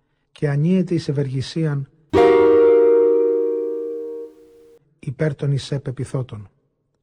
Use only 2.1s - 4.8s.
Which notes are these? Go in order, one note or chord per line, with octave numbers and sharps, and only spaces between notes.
D#4 F#4 G4 A#4 F5